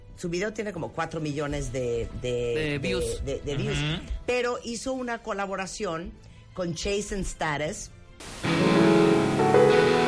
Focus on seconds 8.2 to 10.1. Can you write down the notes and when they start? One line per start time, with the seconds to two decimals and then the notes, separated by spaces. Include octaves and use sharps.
8.44 C#3 E3 G#3 D#4
8.60 F#3 A3
8.75 E4 G#4
9.38 F#4 A4
9.54 G#4 B4
9.70 E3 B3 F#4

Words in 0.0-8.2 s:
su video tiene como 4 millones de, de, De views. de- de views. Pero hizo una colaboración con Chase and Status,